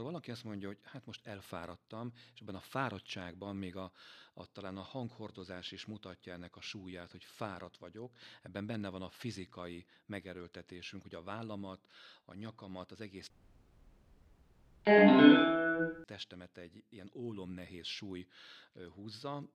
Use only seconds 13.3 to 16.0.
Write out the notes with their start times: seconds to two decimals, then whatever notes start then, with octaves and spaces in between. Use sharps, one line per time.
14.87 G#3
14.97 G2
15.08 C3
15.19 D3
15.29 E3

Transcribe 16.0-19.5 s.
testemet egy ilyen ólom nehéz súly húzza,